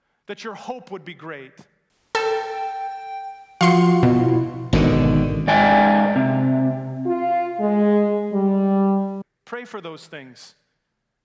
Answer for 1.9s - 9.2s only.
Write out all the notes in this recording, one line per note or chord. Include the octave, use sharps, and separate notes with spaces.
A4 G5
F3 F4 F#4 F5 C6 C#7
B2 E4
G#1 B2 D3 D#3
G#2 D5 G5 G#5
C3
F4
G#3
G3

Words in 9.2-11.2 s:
Pray for those things.